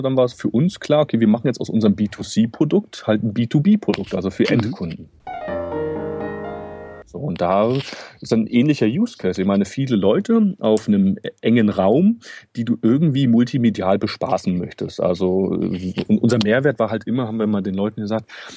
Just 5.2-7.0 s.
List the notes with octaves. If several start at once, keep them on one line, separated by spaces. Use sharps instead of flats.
F#5
F5
D#5
F2 D5
D#3 A#4
G#3 A#4
G#3 D#5
F5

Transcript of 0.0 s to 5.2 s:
Und dann war es für uns klar, okay, wir machen jetzt aus unserem B2C-Produkt halt ein B2B-Produkt, also für mhm.